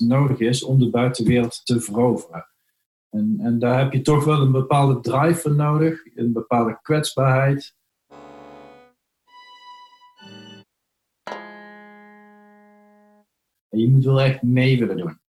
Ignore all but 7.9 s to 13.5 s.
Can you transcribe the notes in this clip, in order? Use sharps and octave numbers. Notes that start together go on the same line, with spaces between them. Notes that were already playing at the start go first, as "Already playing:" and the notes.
D2 C#3 B3
B5
A2 D#3 G3 A5 F#6
F3 G#3 E4